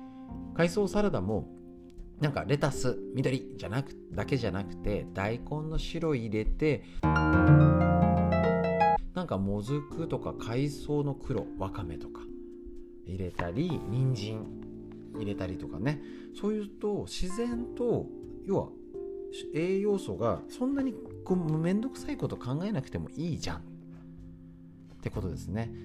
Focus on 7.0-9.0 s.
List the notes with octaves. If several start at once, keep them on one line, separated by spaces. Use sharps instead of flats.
D#2
F6
F2
D3
D#6
F5
G#3
G#3
E5
A#4
E5
G#5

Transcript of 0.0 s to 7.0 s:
海藻サラダもなんかレタス緑じゃなくだけじゃなくて大根の白入れて